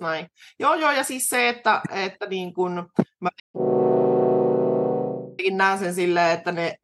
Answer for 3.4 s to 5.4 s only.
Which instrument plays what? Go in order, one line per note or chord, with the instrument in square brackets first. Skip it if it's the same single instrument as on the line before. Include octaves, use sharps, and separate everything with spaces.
[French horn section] C3 D#3 F#3 A3 F#4 B4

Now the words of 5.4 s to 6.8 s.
näen sen silleen, että ne,